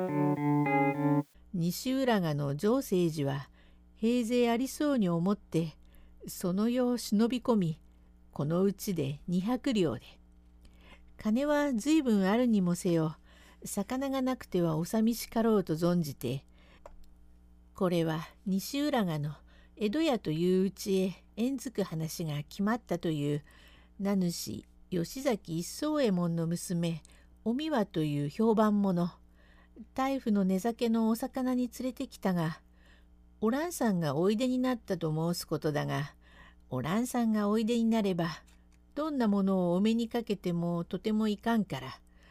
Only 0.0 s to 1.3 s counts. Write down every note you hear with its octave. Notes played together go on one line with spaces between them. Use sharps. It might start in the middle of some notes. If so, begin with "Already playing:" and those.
Already playing: F#3
D3
D3
C#4 G#4
D3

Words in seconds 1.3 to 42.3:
西浦賀の上聖寺は平勢ありそうに思ってその世を忍び込み このうちで200両で。金は随分あるにもせよ魚がなくてはお寂しかろうと存じてこれは西浦賀の江戸屋といううちへ縁づく話が決まったという名主吉崎一宗右衛門の娘おみわという評判者。大夫の寝酒のお魚に連れてきたがおらんさんがおいでになったと申すことだがおらんさんがおいでになればどんなものをお目にかけてもとてもいかんから